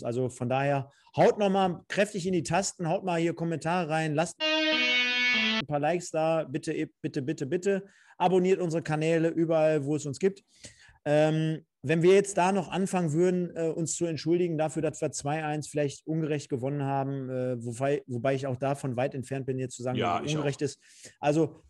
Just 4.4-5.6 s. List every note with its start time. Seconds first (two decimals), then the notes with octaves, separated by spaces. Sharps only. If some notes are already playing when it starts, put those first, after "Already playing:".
Already playing: D#4
4.72 B3
5.34 A3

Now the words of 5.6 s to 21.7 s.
ein paar Likes da. Bitte, bitte, bitte, bitte. Abonniert unsere Kanäle überall, wo es uns gibt. Ähm, wenn wir jetzt da noch anfangen würden, äh, uns zu entschuldigen dafür, dass wir 2-1 vielleicht ungerecht gewonnen haben, äh, wobei, wobei ich auch davon weit entfernt bin, jetzt zu sagen, ja, dass es ungerecht auch. ist. Also,